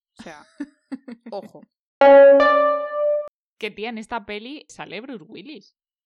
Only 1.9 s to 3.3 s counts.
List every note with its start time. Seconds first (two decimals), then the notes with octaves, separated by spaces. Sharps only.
2.01 C#4
2.40 D5